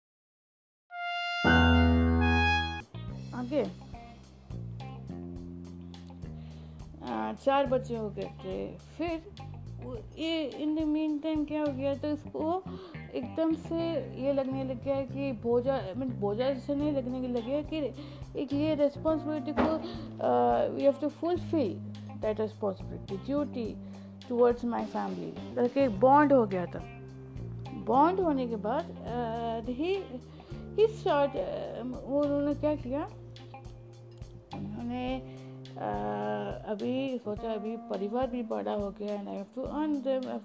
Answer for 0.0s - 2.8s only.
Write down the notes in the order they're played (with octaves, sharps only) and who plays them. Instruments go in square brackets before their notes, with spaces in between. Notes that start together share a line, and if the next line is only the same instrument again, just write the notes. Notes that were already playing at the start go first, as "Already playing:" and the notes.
[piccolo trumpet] F5
[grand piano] E2 F#6 G6
[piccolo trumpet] G#5